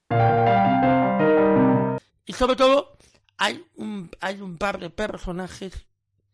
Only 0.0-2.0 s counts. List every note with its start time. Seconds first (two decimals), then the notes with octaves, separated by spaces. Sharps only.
0.11 A#2 F5
0.19 G5
0.28 A#2 F5
0.37 G5
0.46 G3 F5
0.56 G5
0.65 C3 F5
0.73 G5
0.82 C3 C5 F5
1.02 G3
1.19 D#3 A#4 D#5
1.37 G3
1.56 C3
1.73 C3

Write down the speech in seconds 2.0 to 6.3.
y sobre todo hay un, hay un par de personajes